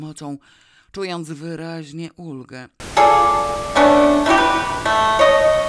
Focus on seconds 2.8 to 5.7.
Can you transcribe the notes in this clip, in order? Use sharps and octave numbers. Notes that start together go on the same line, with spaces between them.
F4 G#4 A4 D5
A3 B3 C#4 D4
A3 E4 F#4 G4
B4
A3
C#5 D#5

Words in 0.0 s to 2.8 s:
mocą, czując wyraźnie ulgę,